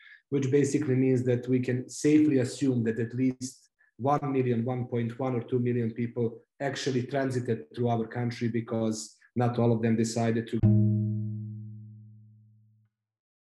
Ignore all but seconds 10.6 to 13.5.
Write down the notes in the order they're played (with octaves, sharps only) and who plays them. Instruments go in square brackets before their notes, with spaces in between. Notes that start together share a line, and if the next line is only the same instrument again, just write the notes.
[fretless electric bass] A2 G#3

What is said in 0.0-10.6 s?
which basically means that we can safely assume that at least 1 million, 1.1 or 2 million people actually transited through our country because not all of them decided to